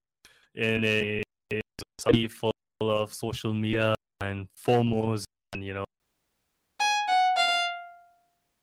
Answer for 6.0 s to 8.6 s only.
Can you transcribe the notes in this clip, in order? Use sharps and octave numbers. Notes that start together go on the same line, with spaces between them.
G#5
F#5
F5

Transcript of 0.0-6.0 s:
in a, a society full of social media and and you know